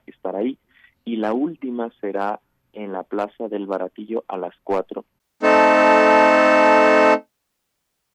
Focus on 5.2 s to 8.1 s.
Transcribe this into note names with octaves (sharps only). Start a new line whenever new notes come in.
A3 C4 D#4 A4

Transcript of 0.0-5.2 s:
estar ahí. Y la última será en la Plaza del Baratillo a las 4